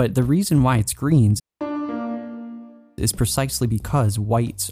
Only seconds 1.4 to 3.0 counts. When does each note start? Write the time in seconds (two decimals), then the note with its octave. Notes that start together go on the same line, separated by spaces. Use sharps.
1.61 D4
1.89 A#3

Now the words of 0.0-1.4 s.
but the reason why it's greens